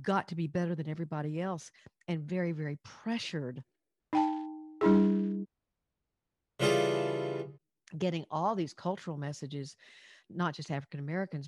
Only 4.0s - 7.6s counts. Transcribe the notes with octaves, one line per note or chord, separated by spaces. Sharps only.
D#4 G5 A5
G3 D4 E4 G#4
C#3 E3 G3 F4 G#4 A4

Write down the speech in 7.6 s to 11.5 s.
getting all these cultural messages not just african americans